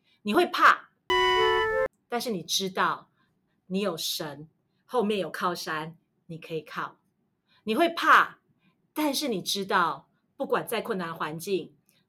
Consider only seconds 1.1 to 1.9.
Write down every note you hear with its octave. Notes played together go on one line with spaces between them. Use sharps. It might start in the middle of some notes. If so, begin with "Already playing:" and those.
Already playing: F#4 B5
A4
C5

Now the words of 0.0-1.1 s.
你会怕，